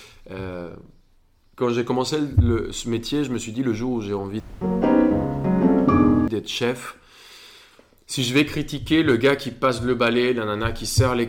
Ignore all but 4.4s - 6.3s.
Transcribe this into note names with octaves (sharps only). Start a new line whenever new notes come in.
F#3 A#3
B3 C#4 D#4 G4 B4 C5
C#2 C#3 G#3
F#3 G#3 C#4
F3 G3 A3 C4 C#4 F#4
E1 G2 B2 D#3 G#4 D6